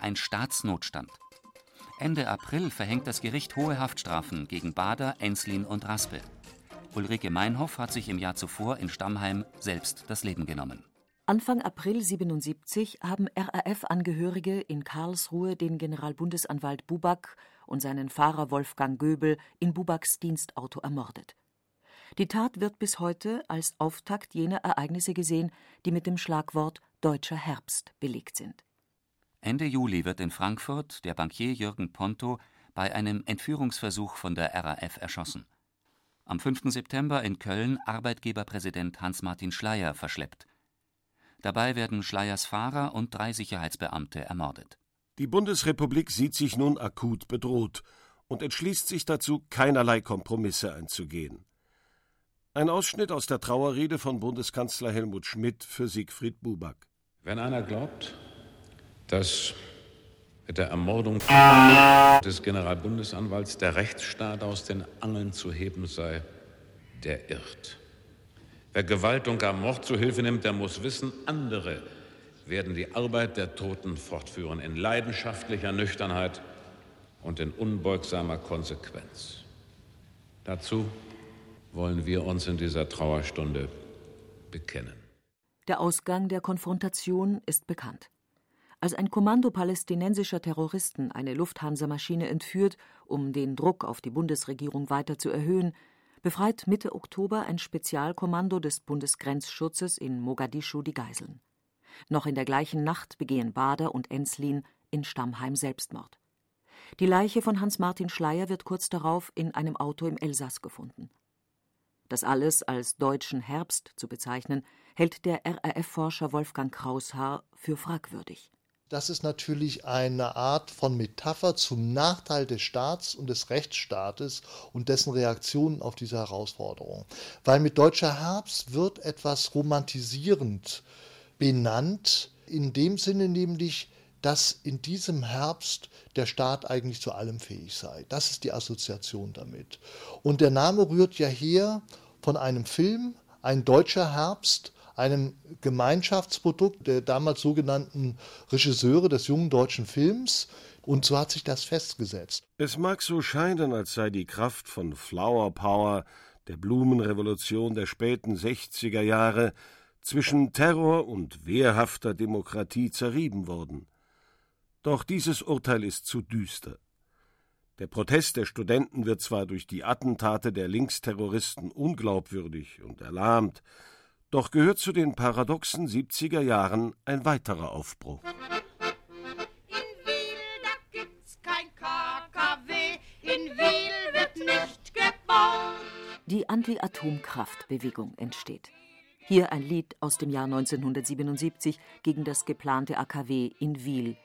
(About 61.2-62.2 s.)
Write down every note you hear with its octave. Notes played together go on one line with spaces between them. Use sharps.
C#3
C3
C#3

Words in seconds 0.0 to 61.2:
ein Staatsnotstand. Ende April verhängt das Gericht hohe Haftstrafen gegen Bader, Enslin und Raspe. Ulrike Meinhoff hat sich im Jahr zuvor in Stammheim selbst das Leben genommen. Anfang April 77 haben RAF-Angehörige in Karlsruhe den Generalbundesanwalt Buback und seinen Fahrer Wolfgang Göbel in Bubaks Dienstauto ermordet. Die Tat wird bis heute als Auftakt jener Ereignisse gesehen, die mit dem Schlagwort Deutscher Herbst belegt sind. Ende Juli wird in Frankfurt der Bankier Jürgen Ponto bei einem Entführungsversuch von der RAF erschossen. Am 5. September in Köln Arbeitgeberpräsident Hans-Martin Schleyer verschleppt. Dabei werden Schleiers Fahrer und drei Sicherheitsbeamte ermordet. Die Bundesrepublik sieht sich nun akut bedroht und entschließt sich dazu, keinerlei Kompromisse einzugehen. Ein Ausschnitt aus der Trauerrede von Bundeskanzler Helmut Schmidt für Siegfried Buback. Wenn einer glaubt, dass mit der Ermordung